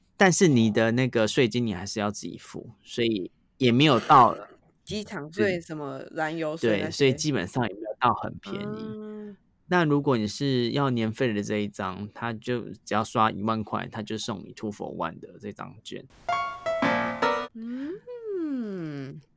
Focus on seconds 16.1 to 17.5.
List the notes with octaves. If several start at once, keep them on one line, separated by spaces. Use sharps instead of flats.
F5 C#6
E5
A#2 F3
B3 A#4 D5 E6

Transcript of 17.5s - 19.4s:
嗯，